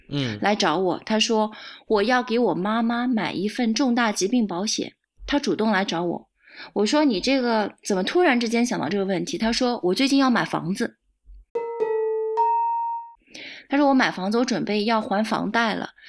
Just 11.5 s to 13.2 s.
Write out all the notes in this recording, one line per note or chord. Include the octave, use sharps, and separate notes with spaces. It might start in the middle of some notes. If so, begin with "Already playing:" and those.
A#4
A4
A#5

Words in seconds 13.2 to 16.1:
他说：“我买房子，我准备要还房贷了。